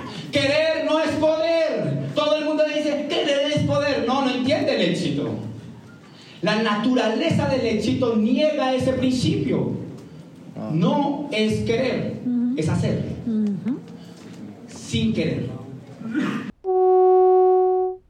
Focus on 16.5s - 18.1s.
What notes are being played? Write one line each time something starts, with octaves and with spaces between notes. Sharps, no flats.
F#4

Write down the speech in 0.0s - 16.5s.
Querer no es poder. Todo el mundo dice, querer es poder. No, no entiende el éxito. La naturaleza del éxito niega ese principio. No es querer, es hacer. Sin querer.